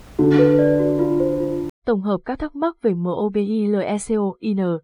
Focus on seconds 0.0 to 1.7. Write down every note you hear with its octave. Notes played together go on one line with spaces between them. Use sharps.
D3 F#4
B4
D5
F#4
F4
C5
F4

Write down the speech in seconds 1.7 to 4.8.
tổng hợp các thắc mắc về MOBILECOIN,